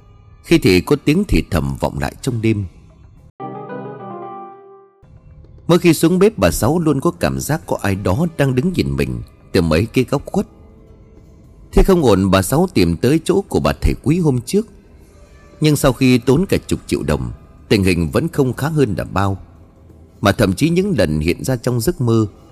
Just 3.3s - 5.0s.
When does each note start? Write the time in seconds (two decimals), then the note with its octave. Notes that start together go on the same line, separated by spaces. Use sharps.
3.40 C3 D#3 G3 G4
3.55 G#4
3.69 C3 D#3 G3 B4
3.85 G#4
3.99 B2 G3 G4
4.10 F4
4.22 G4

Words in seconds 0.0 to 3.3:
Khi thì có tiếng thì thầm vọng lại trong đêm.